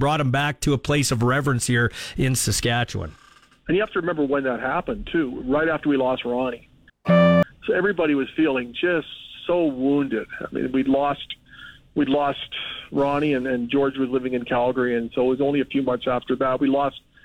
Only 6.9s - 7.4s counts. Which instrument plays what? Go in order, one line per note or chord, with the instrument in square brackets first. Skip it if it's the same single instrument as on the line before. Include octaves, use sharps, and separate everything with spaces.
[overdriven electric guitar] F2 [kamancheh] D5